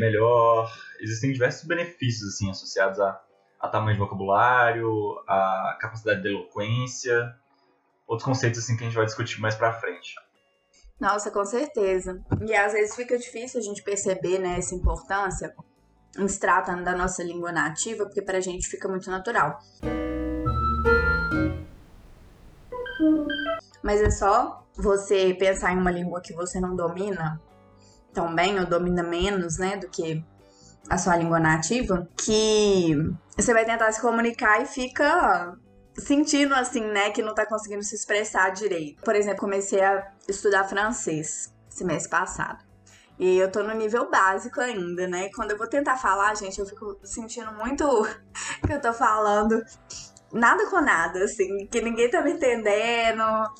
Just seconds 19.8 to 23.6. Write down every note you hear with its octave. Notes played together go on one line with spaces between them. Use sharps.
B1 B3 D4 D#4
B1
D2 A#2 E6
A1 B3 A4 A#4 F6
C2 F2 F#3 D#4
B4
G6
D#4
D4
G6
E5